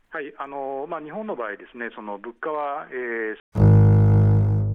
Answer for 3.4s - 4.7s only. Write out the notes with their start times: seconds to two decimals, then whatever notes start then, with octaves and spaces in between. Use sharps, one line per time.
3.56 G#1